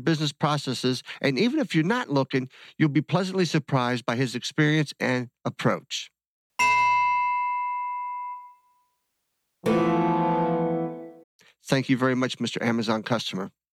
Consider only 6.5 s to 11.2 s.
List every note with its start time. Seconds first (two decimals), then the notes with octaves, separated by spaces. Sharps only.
6.59 B5 C7 E7
9.66 E3 F3 A3 B3